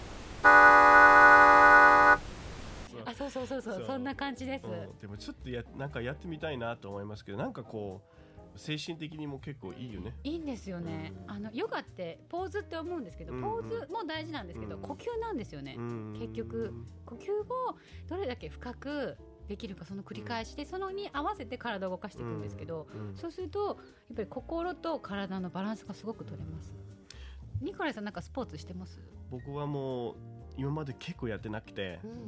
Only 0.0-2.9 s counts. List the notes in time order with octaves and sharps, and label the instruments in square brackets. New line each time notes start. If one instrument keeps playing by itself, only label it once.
[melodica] D4 F#4 G#4 B4